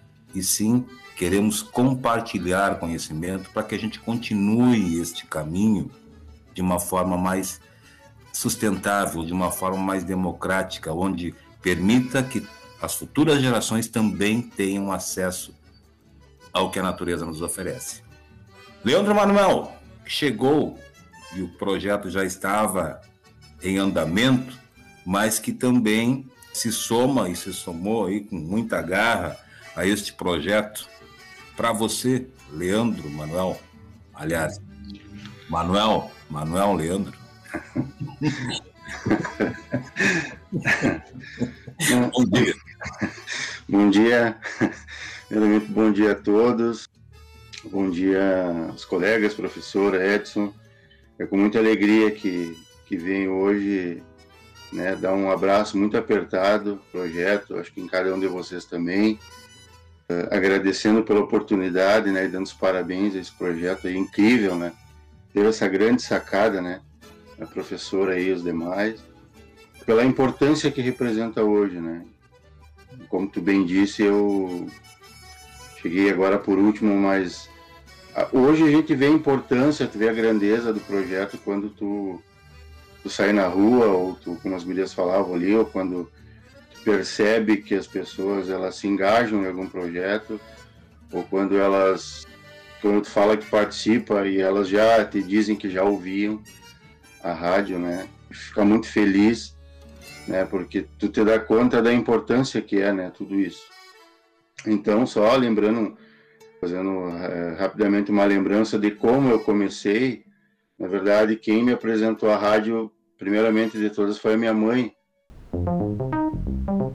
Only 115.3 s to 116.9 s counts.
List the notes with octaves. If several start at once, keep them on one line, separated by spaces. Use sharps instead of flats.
F2
F3
G#2
C3
D#4
F1
C2
G3
C3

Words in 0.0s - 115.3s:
e sim queremos compartilhar conhecimento para que a gente continue este caminho de uma forma mais sustentável, de uma forma mais democrática, onde permita que as futuras gerações também tenham acesso ao que a natureza nos oferece. Leandro Manuel chegou e o projeto já estava em andamento mas que também se soma e se somou aí com muita garra a este projeto. Para você, Leandro Manuel, aliás, Manuel, Manuel Leandro. bom dia. Bom dia. Primeiramente, bom dia a todos. Bom dia aos colegas, professora Edson. É com muita alegria que, que venho hoje né, dar um abraço muito apertado projeto, acho que em cada um de vocês também, uh, agradecendo pela oportunidade, né, e dando os parabéns a esse projeto aí, incrível, né, teve essa grande sacada, né, a professora e os demais, pela importância que representa hoje, né, como tu bem disse, eu cheguei agora por último, mas hoje a gente vê a importância, tu vê a grandeza do projeto quando tu tu sai na rua, ou tu, como as mulheres falavam ali, ou quando tu percebe que as pessoas elas se engajam em algum projeto, ou quando elas, quando tu fala que participa e elas já te dizem que já ouviam a rádio, né? Fica muito feliz, né? Porque tu te dá conta da importância que é, né? Tudo isso. Então, só lembrando, fazendo é, rapidamente uma lembrança de como eu comecei, na verdade, quem me apresentou a rádio primeiramente de todas foi a minha mãe.